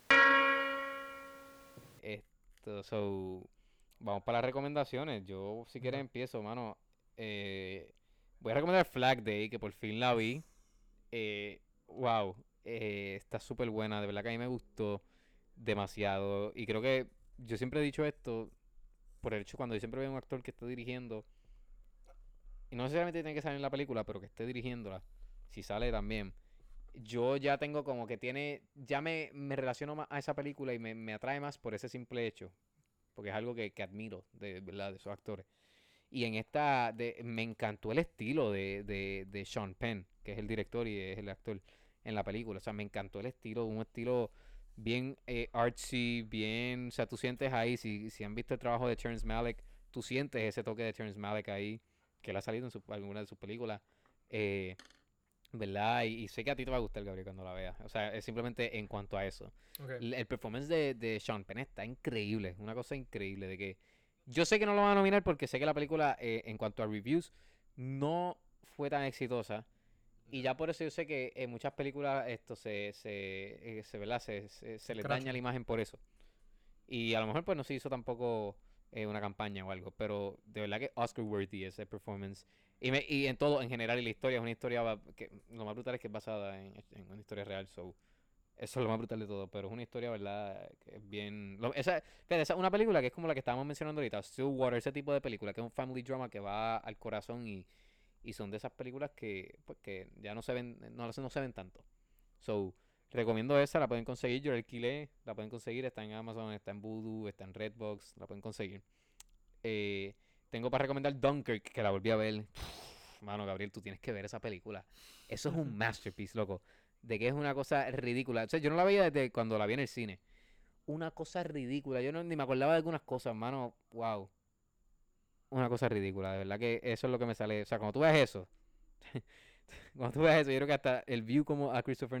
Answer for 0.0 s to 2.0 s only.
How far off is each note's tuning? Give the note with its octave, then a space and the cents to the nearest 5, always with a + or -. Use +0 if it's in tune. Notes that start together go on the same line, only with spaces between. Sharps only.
C#4 -20 A#4 +30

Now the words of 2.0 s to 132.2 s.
Esto, so, vamos para las recomendaciones. Yo, si quieres, empiezo, mano. Eh, voy a recomendar Flag Day, que por fin la vi. Eh, wow, eh, está súper buena, de verdad que a mí me gustó demasiado. Y creo que yo siempre he dicho esto por el hecho cuando yo siempre veo un actor que está dirigiendo, y no necesariamente tiene que salir en la película, pero que esté dirigiéndola, si sale también. Yo ya tengo como que tiene, ya me, me relaciono más a esa película y me, me atrae más por ese simple hecho, porque es algo que, que admiro de verdad de esos actores. Y en esta, de, me encantó el estilo de, de, de Sean Penn, que es el director y es el actor en la película. O sea, me encantó el estilo, un estilo bien eh, artsy, bien... O sea, tú sientes ahí, si, si han visto el trabajo de Terrence Malick, tú sientes ese toque de Terrence Malick ahí, que él ha salido en su- alguna de sus películas. eh, ¿Verdad? Y, y sé que a ti te va a gustar, Gabriel, cuando la veas. O sea, es simplemente en cuanto a eso. El performance de, de Sean Penn está increíble, una cosa increíble de que yo sé que no lo van a nominar porque sé que la película eh, en cuanto a reviews no fue tan exitosa. Y ya por eso yo sé que en muchas películas esto se se, eh, se, ¿verdad? se, se, se les daña la imagen por eso. Y a lo mejor pues no se hizo tampoco eh, una campaña o algo pero de verdad que Oscar worthy ese performance. Y, me- y en todo en general y la historia es una historia que lo más brutal es que es basada en, en una historia real so eso es lo más brutal de todo, pero es una historia, ¿verdad? Que es bien... lo- esa, fíjate, esa es una película que es como la que estábamos mencionando ahorita, Stillwater, ese tipo de película, que es un family drama que va al corazón y, y son de esas películas que, pues, que ya no se ven, no, no se ven tanto. So, recomiendo esa, la pueden conseguir, yo la alquilé, la pueden conseguir, está en Amazon, está en Voodoo, está en Redbox, la pueden conseguir. Eh, tengo para recomendar Dunkirk, que la volví a ver. Mano, Gabriel, tú tienes que ver esa película. Eso es un masterpiece, loco. De que es una cosa ridícula. O sea, yo no la veía desde cuando la vi en el cine. Una cosa ridícula. Yo no, ni me acordaba de algunas cosas, mano. Wow. Una cosa ridícula. De verdad que eso es lo que me sale. O sea, cuando tú ves eso. cuando tú ves eso, yo creo que hasta el view como a Christopher